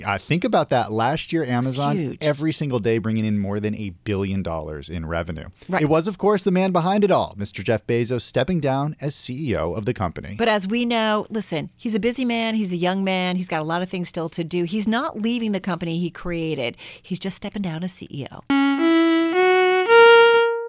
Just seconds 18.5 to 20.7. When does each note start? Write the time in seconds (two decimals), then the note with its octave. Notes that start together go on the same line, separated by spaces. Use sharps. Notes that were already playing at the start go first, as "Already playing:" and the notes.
Already playing: C#4
18.81 E4
19.35 F#4
19.88 A#4